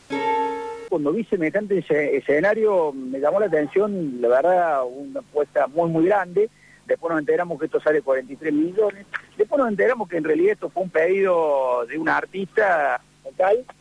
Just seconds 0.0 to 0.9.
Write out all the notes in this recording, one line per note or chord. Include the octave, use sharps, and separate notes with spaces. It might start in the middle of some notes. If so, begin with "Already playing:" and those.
C#4 A4 A#4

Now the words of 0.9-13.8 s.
Cuando vi semejante escenario me llamó la atención, la verdad, una apuesta muy, muy grande. Después nos enteramos que esto sale 43 millones. Después nos enteramos que en realidad esto fue un pedido de una artista local